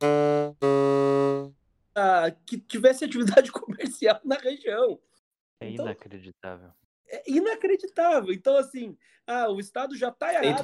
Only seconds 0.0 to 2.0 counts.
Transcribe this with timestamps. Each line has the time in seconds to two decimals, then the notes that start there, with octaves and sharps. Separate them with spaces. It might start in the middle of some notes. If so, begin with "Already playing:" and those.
0.02 D3
0.62 C#3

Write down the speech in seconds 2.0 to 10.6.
que tivesse atividade comercial na região. É então, inacreditável. É inacreditável. Então, assim, ah, o Estado já está errado.